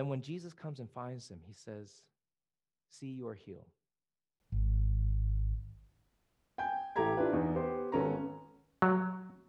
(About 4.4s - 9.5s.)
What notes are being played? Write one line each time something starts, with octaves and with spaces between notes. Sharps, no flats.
G#1
G5 G#5 G6
A1 E4 G4 A4 A#5 G#6
D4 E4 F4 B4
E2 D#4
B3 G4 C5
G#1 B3 C#4 A4 A#5
F#3